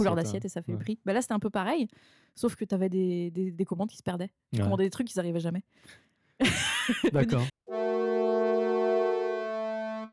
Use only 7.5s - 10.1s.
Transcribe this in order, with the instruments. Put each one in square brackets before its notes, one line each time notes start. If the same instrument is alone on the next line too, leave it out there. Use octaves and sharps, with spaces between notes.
[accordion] A3 [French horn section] F#4 A#4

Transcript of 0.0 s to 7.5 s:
couleur d'assiette hein. et ça fait Ouais. le prix. Bah là, c'était un peu pareil, sauf que tu avais des, des, des commandes qui se perdaient. Tu Ouais. commandais des trucs, ils arrivaient jamais. D'accord.